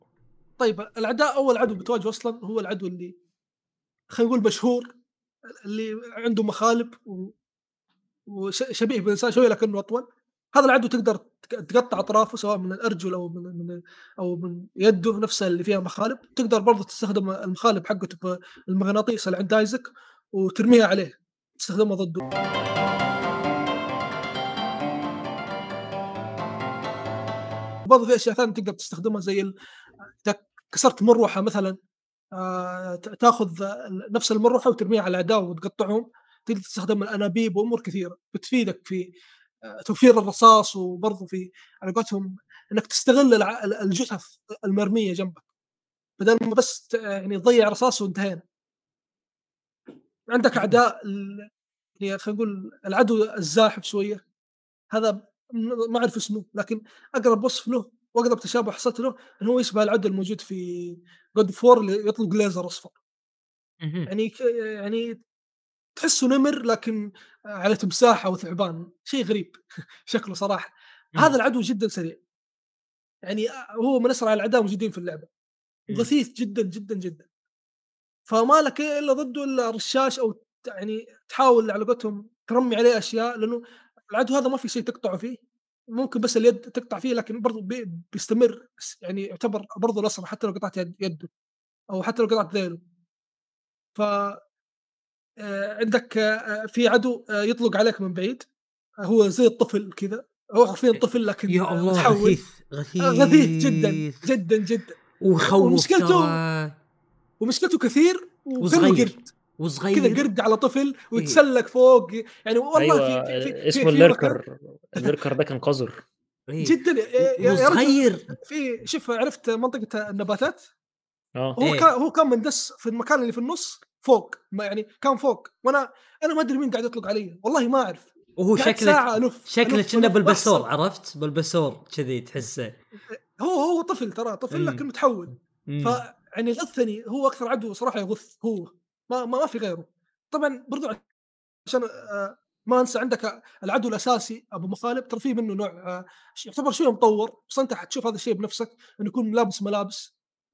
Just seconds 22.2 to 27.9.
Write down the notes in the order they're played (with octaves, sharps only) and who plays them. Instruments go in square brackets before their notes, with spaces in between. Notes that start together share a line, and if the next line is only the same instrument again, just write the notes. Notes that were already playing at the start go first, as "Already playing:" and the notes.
Already playing: [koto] C3
G3 F5
D5
A2 C5
D5
G3 F5
D5
C3 F5
F3 A3
D3 F5
A3 C5
C3 D5
F5
A3 D5
F5
C3 G5
F5
F3 A3 G5
D3
F3 A3
C3 D5
F5
G3 D5
A2 D5
G3
A2
F3 A3
C3 F5
F3 A3
A2
A3
A2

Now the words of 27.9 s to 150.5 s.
برضه في أشياء ثانية تقدر تستخدمها زي ال... كسرت مروحة مثلا آه، تأخذ نفس المروحة وترميها على الأعداء وتقطعهم. تقدر تستخدم الأنابيب وأمور كثيرة بتفيدك في آه، توفير الرصاص وبرضه في على قولتهم إنك تستغل الجثث المرمية جنبك. بدل ما بس يعني تضيع رصاص وانتهينا. عندك أعداء يعني خلينا نقول العدو الزاحف شوية. هذا ما أعرف اسمه لكن أقرب وصف له وأقرب تشابه حصلت له انه هو يشبه العدو الموجود في جود فور اللي يطلق ليزر أصفر. يعني يعني تحسه نمر لكن على تمساح أو ثعبان. شيء غريب شكله صراحة. هذا العدو جدا سريع. يعني هو من أسرع الأعداء موجودين في اللعبة. وغثيث جدا جدا جدا. فما لك إلا ضده الا رشاش أو يعني تحاول على قولتهم ترمي عليه أشياء لأنه العدو هذا ما في شيء تقطعه فيه. ممكن بس اليد تقطع فيه لكن برضه بي بيستمر يعني يعتبر برضه الأسرع حتى لو قطعت يد يده أو حتى لو قطعت ذيله. ف آآ عندك آآ في عدو آآ يطلق عليك من بعيد، هو زي الطفل كذا، هو حرفيًا طفل لكن يا الله غثيث، آه غثيث جدًا، غثيث. جدًا، جدًا. ويخوّف ومشكلته. ومشكلته كثير وصغير، قرد، كذا وصغير قرد على طفل إيه. ويتسلق فوق، يعني والله أيوه في في في اسمه في مكان الليركر، الليركر ده كان قذر. إيه. جدًا يا و يا وصغير. في شوف عرفت منطقة النباتات؟ آه. هو إيه. كان هو كان مندس في المكان اللي في النُص فوق، ما يعني كان فوق، وأنا أنا ما أدري مين قاعد يطلق علي، والله ما أعرف. وهو شكله ساعة ألُف، شكله بلبسور وأحصل. عرفت؟ بلبسور كذي تحسه. هو هو طفل ترى، طفل لكن إمم. متحول. إمم. فيعني غثّني، هو أكثر عدو صراحة يغُث هو، ما ما في غيره. طبعًا برضو عشان آآ ما أنسى عندك العدو الأساسي أبو مخالب ترى في منه نوع ش يعتبر شوية مطوّر، بس أنت حتشوف هذا الشيء بنفسك، إنه يكون لابس ملابس،